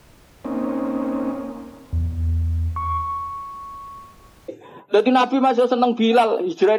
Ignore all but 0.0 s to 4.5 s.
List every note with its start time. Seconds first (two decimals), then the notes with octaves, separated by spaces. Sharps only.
0.45 A#3 C4 C#4 D#4
1.93 E2
2.76 C#6